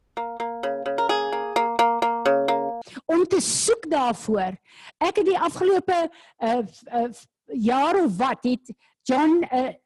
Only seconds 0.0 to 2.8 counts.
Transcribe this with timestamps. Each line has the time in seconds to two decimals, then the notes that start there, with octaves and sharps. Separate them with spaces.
0.17 A#3
0.40 A#3
0.63 C#3
0.86 C#3
0.98 A#4
1.09 A#3 G#4
1.32 A#3
1.56 A#3
1.79 A#3
2.02 A#3
2.26 C#3
2.48 A#3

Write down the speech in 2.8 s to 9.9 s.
om te soek daarvoor. Ek het die afgelope uh, uh jaar of wat het John uh,